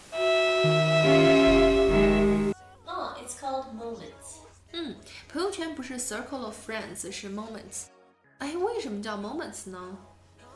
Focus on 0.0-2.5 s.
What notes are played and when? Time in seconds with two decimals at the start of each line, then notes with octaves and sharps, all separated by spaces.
0.16 F#4 E5
0.64 D#3
1.03 C#4 F4 G4
1.46 F1
1.87 F1 D#3 G#3